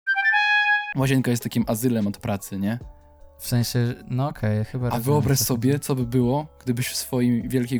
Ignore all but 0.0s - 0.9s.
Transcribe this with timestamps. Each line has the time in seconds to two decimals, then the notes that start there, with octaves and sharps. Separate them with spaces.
0.07 G6
0.15 G5
0.24 A6
0.32 G#5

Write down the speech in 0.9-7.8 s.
łazienka jest takim azylem od pracy, nie? W sensie, no okej, chyba A wyobraź sobie, co by było, gdybyś w swojej wielkiej